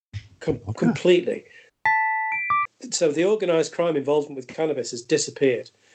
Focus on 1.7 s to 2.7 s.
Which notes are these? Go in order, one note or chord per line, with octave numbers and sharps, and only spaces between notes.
A5 B6
D7
D6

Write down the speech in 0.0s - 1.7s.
com- okay. completely.